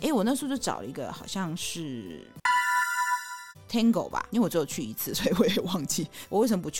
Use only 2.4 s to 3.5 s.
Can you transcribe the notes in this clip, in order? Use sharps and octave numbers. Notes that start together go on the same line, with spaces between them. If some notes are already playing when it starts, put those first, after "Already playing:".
B5 F6 F#6 A6 B6